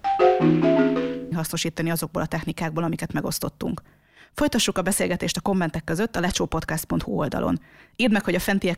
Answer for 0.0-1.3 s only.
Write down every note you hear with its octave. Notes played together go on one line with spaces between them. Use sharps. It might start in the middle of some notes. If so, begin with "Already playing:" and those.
G5
F#4 G#4 C5 F5 F#5
E3 B3 D#4 F4
C#4 F4 G#4 E5
C4 G#4
B4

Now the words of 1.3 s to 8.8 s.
hasznosítani azokból a technikákból, amiket megosztottunk. Folytassuk a beszélgetést a kommentek között a lecsópodcast.hu oldalon. Írd meg, hogy a fentiek